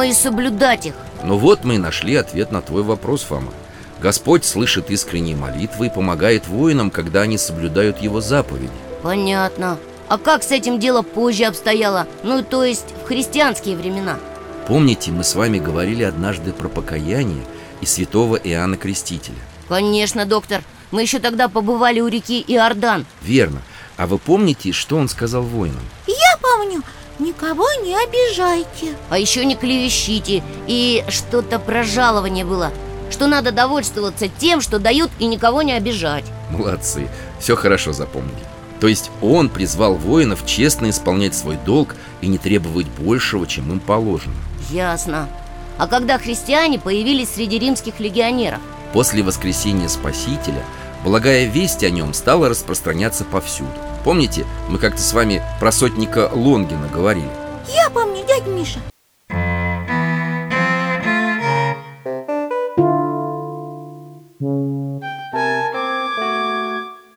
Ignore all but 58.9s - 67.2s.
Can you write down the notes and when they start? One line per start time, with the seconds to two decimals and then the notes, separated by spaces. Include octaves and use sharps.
59.29 F2
59.87 E3 B3
60.50 F3 C4
61.02 A3 F4
61.42 C#3 A#4
62.05 C3
62.28 D4
62.51 B4
62.78 D3 E4 F4
64.40 C#3
65.02 G5
65.33 C3 A#4 G#5 A5
65.74 C4 D6 G#6
66.17 A3 F#4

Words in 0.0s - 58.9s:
и соблюдать их Ну вот мы и нашли ответ на твой вопрос, Фома. Господь слышит искренние молитвы и помогает воинам, когда они соблюдают его заповеди. Понятно. А как с этим дело позже обстояло? Ну, то есть в христианские времена. Помните, мы с вами говорили однажды про покаяние и святого Иоанна Крестителя? Конечно, доктор. Мы еще тогда побывали у реки Иордан. Верно. А вы помните, что он сказал воинам? я помню Никого не обижайте. А еще не клевещите. И что-то про жалование было что надо довольствоваться тем, что дают и никого не обижать. Молодцы, все хорошо запомнили. То есть он призвал воинов честно исполнять свой долг и не требовать большего, чем им положено. Ясно. А когда христиане появились среди римских легионеров? После воскресения Спасителя благая весть о нем стала распространяться повсюду Помните, мы как-то с вами про сотника Лонгина говорили? Я помню, дядя Миша,